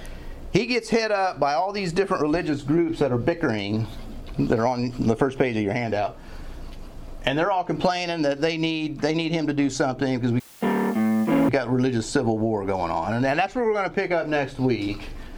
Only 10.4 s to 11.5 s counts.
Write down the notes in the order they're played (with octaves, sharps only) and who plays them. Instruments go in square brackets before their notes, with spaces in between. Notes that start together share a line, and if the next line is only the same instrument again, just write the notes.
[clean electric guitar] G3 A#3
A2
E3 A#3 C#4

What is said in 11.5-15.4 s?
got religious civil war going on, and, and that's what we're going to pick up next week.